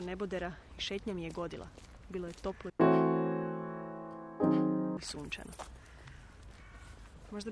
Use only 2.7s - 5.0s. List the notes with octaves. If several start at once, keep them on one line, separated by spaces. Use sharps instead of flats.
E3 A3 C4 F#4 C#5
D#3 F#3 C4 D#4 G#4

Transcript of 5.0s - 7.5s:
i sunčano. Možda